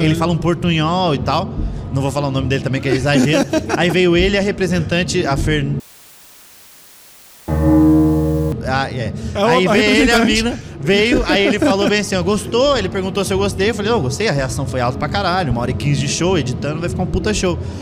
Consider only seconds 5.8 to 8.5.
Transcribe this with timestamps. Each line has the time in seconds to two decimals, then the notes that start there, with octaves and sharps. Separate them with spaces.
7.48 D#2 C#3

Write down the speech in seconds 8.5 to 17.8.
a- é. É aí veio ele, a mina, veio, aí ele falou bem assim, ó, gostou? Ele perguntou se eu gostei. Eu falei, eu gostei, a reação foi alta pra caralho. Uma hora e quinze de show, editando, vai ficar um puta show.